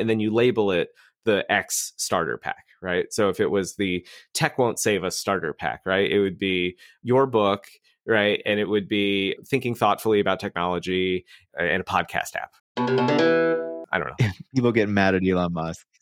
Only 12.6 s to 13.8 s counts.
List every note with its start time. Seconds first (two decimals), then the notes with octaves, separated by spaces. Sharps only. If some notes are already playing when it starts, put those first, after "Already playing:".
12.77 B2
12.87 C3
12.98 B2
13.08 D3
13.19 E3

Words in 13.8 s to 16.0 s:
I don't know. People get mad at Elon Musk.